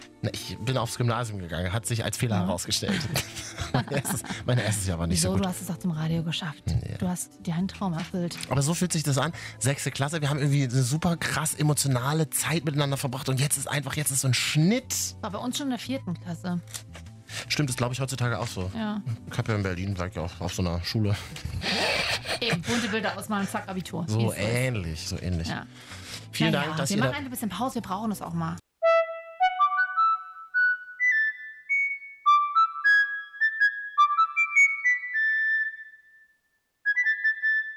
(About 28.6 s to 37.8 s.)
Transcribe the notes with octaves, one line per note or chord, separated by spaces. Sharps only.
E5
F#5
D6
F#6
E6
F#6
B6
A6
C#7
D6
E6
G#6
A6
G#6
D6
E6
D7
C#7
B6
A6
G#6
B6
A6
A6
A6